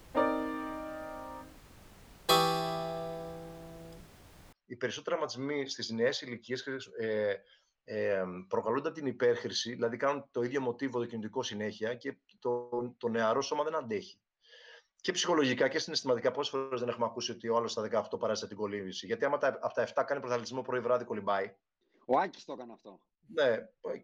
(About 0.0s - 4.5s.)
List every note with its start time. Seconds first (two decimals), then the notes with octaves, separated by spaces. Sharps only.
0.14 C4 D#4 A#4 D5
2.29 E3 G4 D5 E5 C#6 D#6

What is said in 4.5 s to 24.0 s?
Οι περισσότεροι τραυματισμοί στις νέες ηλικίες ε, ε, προκαλούνται από την υπέρχρηση, δηλαδή κάνουν το ίδιο μοτίβο το κινητικό συνέχεια και το, το νεαρό σώμα δεν αντέχει και ψυχολογικά και συναισθηματικά, πόσες φορές δεν έχουμε ακούσει ότι ο άλλος στα 18 παρέσει την κολύμβηση. Γιατί άμα τα, από τα 7 κάνει πρωταθλητισμό πρωί βράδυ κολυμπάει. Ο Άκης το έκανε αυτό. Ναι,